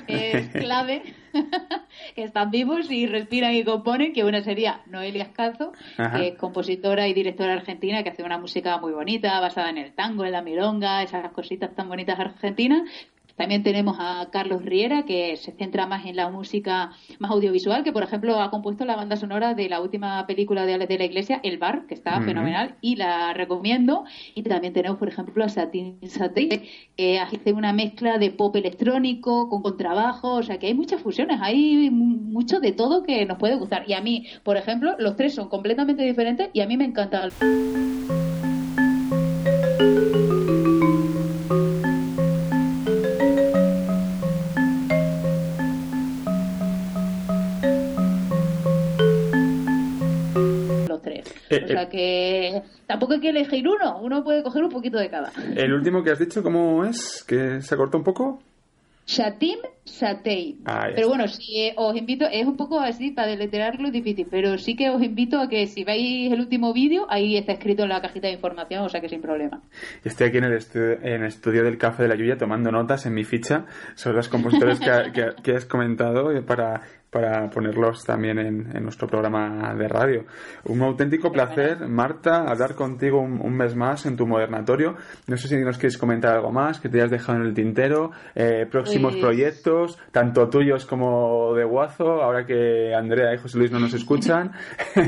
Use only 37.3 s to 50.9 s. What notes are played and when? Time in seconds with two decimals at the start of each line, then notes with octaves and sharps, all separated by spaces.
37.41 C4 A4
37.75 C4
38.10 E3
38.43 C4
38.78 C4
39.12 E3
39.45 E3 C#5
39.63 C5
39.80 C4 G#4
39.97 A4
40.14 E3 G#4
40.30 F#4
40.48 E3 E4
40.65 E4
40.81 E3 D#4
41.16 E3
41.50 E3 F#4
41.84 C4
42.18 E3
42.52 C4
42.86 F#3 A4
43.04 C5
43.20 C#4 C#5
43.37 C#5
43.54 F#3 C#5
43.89 F#3
44.22 E3
44.57 C4
44.90 E3 D#5
45.24 E3
45.59 C4
45.93 C4
46.27 F#3
46.61 F#3
46.96 F#3
47.29 F#3
47.63 C4 C#5
47.97 F#3
48.31 E3
48.66 E3
48.99 E3 A4
49.33 C4
49.67 C4
50.01 E3
50.36 E3 F#4
50.70 E3